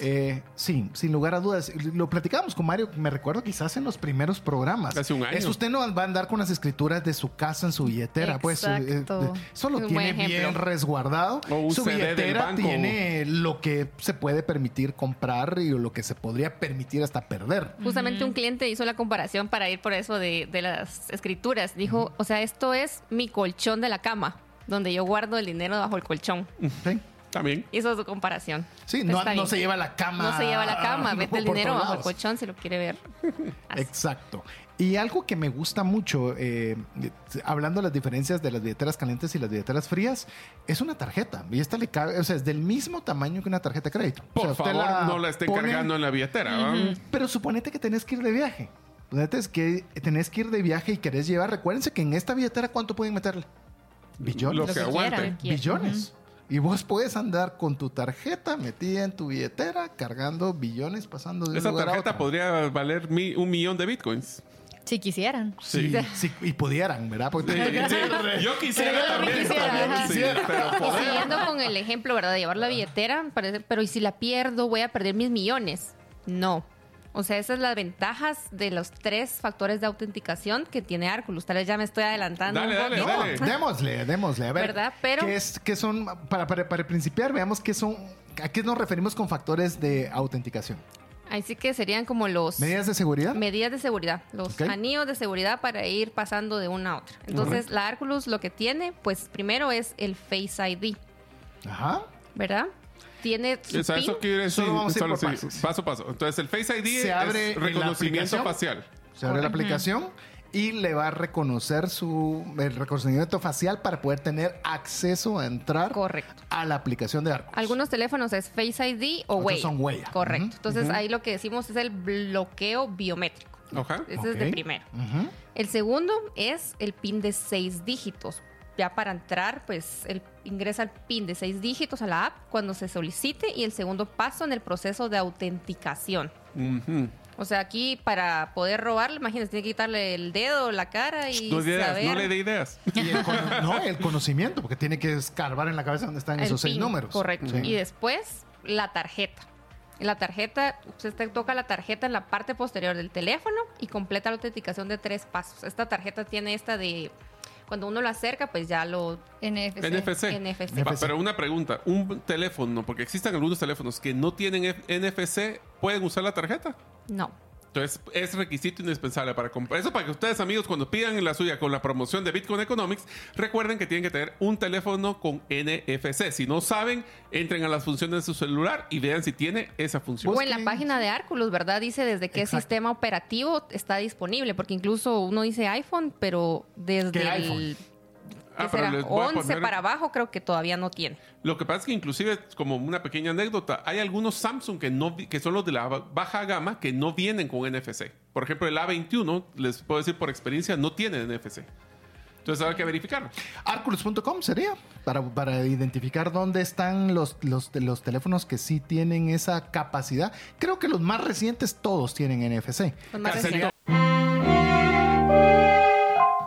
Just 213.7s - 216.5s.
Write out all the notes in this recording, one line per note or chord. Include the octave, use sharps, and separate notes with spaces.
E3 C4
D#2 F4 F#4 F5
G5
G#4 D5
F5 F#5 C6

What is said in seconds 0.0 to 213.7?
Eh, sí, sin lugar a dudas. Lo platicábamos con Mario, me recuerdo quizás en los primeros programas. Hace un año. Es usted no va a andar con las escrituras de su casa en su billetera, pues. eh, Exacto. eso lo tiene bien resguardado. O su billetera tiene lo que se puede permitir comprar y lo que se podría permitir hasta perder. Justamente un cliente hizo la comparación para ir por eso de, de las escrituras. Dijo, o sea, esto es mi colchón de la cama, donde yo guardo el dinero bajo el colchón. ¿Sí? También. Hizo su comparación. Sí, no, no se lleva la cama. No se lleva la cama, no, mete el dinero bajo el colchón si lo quiere ver. Así. Exacto. Y algo que me gusta mucho, eh, hablando de las diferencias de las billeteras calientes y las billeteras frías, es una tarjeta. Y esta le cabe, o sea, es del mismo tamaño que una tarjeta de crédito. O Por sea, favor, no la estén pone- cargando en la billetera. Pero suponete que tenés que ir de viaje. Suponete es que tenés que ir de viaje y querés llevar. Recuérdense que en esta billetera, ¿cuánto pueden meterle? Billones. Lo que que aguante. quieran. billones. Y vos puedes andar con tu tarjeta metida en tu billetera, cargando billones, pasando de un Esa lugar a tarjeta otro. podría valer mi- un millón de bitcoins. Si quisieran. Sí, sí, y pudieran, ¿verdad? Porque Sí, sí. Yo quisiera Yo también también, quisiera, también ajá. quisiera, pero Y siguiendo con el ejemplo, ¿verdad? De llevar la billetera, parece, pero ¿y si la pierdo, voy a perder mis millones? No. O sea, esas son las ventajas de los tres factores de autenticación que tiene Arculus. Tal vez ya me estoy adelantando Dale, un dale, poquito. dale. Démosle, démosle. A ver. ¿Verdad? Pero- ¿qué, es, qué son, para, para, para principiar, veamos qué son, a qué nos referimos con factores de autenticación. Ahí sí que serían como los... ¿Medidas de seguridad? Medidas de seguridad, los anillos de seguridad para ir pasando de una a otra. Entonces, la Arculus lo que tiene, pues primero es el Face ID, Ajá. ¿verdad? Tiene su eso quiere decir Solo vamos a ir solo por sí, pasos. paso a paso. Entonces, el Face ID Se abre es en la reconocimiento aplicación. facial. Se abre la aplicación y le va a reconocer su el reconocimiento facial para poder tener acceso a entrar Correcto. a la aplicación de Arcos. Algunos teléfonos es Face ID o Otros huella. son huella. Correcto. Ujú, Entonces ahí lo que decimos es el bloqueo biométrico. Ajá. Ese es Ok. de primero. Ujú. El segundo es el PIN de seis dígitos. Ya para entrar, pues el, ingresa el PIN de seis dígitos a la app cuando se solicite y el segundo paso en el proceso de autenticación. O sea, aquí para poder robarle, imagínense, tiene que quitarle el dedo, la cara y No, ideas, saber no le dé ideas. Y el, no, el conocimiento, porque tiene que escarbar en la cabeza donde están el esos seis números. Correcto. Sí. Y después la tarjeta. En La tarjeta, usted te toca la tarjeta en la parte posterior del teléfono y completa la autenticación de tres pasos. Esta tarjeta tiene esta de cuando uno lo acerca, pues ya lo NFC. NFC. NFC. Va, Pero una pregunta, un teléfono, porque existen algunos teléfonos que no tienen F- NFC, ¿pueden usar la tarjeta? No. Entonces es requisito indispensable para comprar. Eso para que ustedes amigos cuando pidan la suya con la promoción de Bitcoin Economics, recuerden que tienen que tener un teléfono con NFC. Si no saben, entren a las funciones de su celular y vean si tiene esa función. O en la página de Arculus, ¿verdad? Dice desde qué Exacto. sistema operativo está disponible, porque incluso uno dice iPhone, pero desde ¿Qué el iPhone? Ah, ¿qué pero será? les voy a 11 poner- para abajo creo que todavía no tiene. Lo que pasa es que inclusive, como una pequeña anécdota, hay algunos Samsung que, no, que son los de la ba- baja gama que no vienen con NFC. Por ejemplo, el A21, les puedo decir por experiencia, no tiene NFC. Entonces habrá que verificarlo. Arculus.com sería para, para identificar dónde están los, los, los teléfonos que sí tienen esa capacidad. Creo que los más recientes todos tienen NFC. Los más Casi recientes.